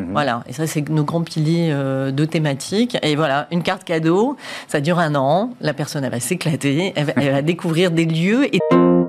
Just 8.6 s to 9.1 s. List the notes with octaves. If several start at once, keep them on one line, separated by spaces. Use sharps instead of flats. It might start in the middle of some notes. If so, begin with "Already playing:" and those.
Already playing: A#4 D#5
F2 F3 C4